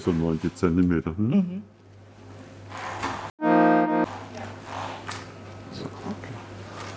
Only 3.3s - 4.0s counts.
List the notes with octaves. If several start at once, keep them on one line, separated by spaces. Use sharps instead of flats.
F3 A#3 D#4
F3 A#3 D#4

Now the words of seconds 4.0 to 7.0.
Okay.